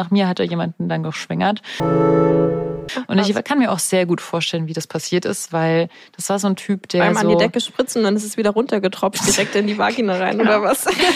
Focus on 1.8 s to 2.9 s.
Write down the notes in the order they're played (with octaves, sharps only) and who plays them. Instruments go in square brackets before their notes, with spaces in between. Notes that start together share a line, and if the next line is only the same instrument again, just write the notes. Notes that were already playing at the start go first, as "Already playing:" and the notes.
Already playing: [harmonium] C#3 E3 A4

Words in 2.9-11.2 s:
Und ich kann mir auch sehr gut vorstellen, wie das passiert ist, weil das war so ein Typ, der Beim so, an die Decke spritzen und dann ist es wieder runtergetropft direkt in die Vagina rein oder was?